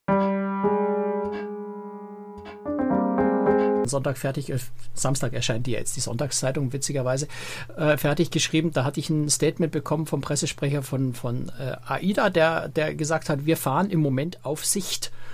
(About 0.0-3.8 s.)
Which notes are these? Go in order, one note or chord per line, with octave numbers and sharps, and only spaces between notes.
G3
G#3
D4
C4
G3 A#3
G#3 C4
G#3 C4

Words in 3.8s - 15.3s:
den Sonntag fertig. Äh, Samstag erscheint die jetzt, die Sonntagszeitung, witzigerweise, äh, fertig geschrieben. Da hatte ich ein Statement bekommen vom Pressesprecher von, von äh, AIDA, der, der gesagt hat, wir fahren im Moment auf Sicht.